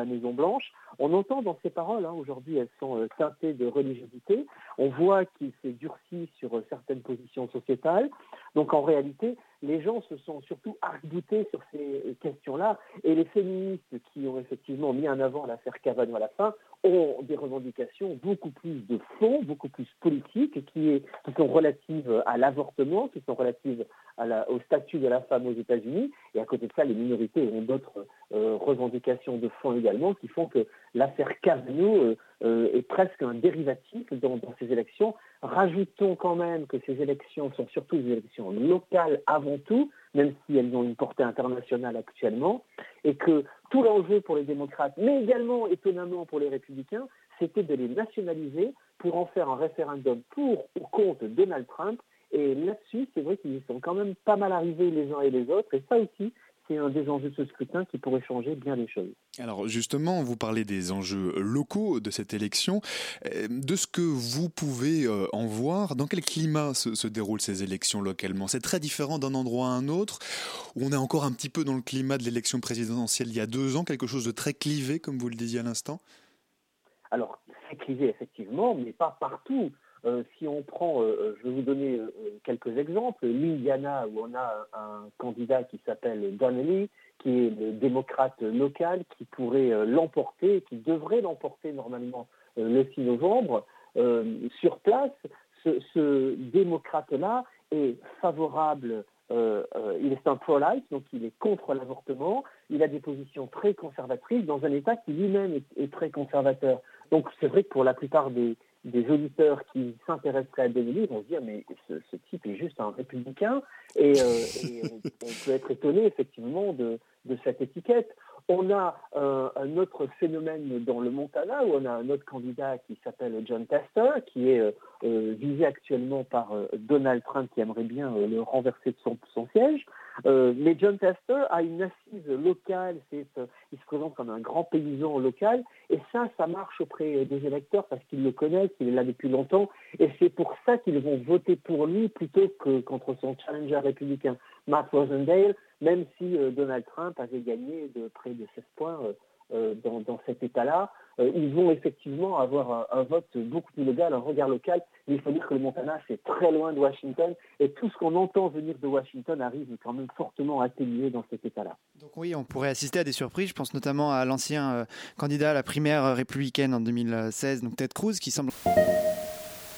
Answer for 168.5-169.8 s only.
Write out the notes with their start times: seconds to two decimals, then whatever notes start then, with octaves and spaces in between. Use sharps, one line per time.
168.66 F5
168.77 D#5
168.87 D#5